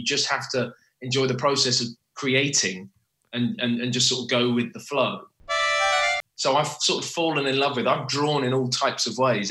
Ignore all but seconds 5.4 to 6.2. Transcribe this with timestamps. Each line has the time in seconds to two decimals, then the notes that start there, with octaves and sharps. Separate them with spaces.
5.50 D5 E5
5.81 G5
5.92 F#5
6.02 F5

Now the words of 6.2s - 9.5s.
So I've sort of fallen in love with, I've drawn in all types of ways